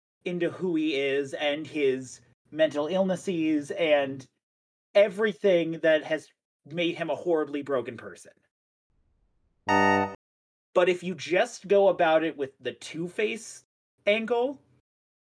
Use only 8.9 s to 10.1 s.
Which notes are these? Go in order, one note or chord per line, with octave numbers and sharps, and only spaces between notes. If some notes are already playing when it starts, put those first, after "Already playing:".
G2 D#5 F#5 A5 A#5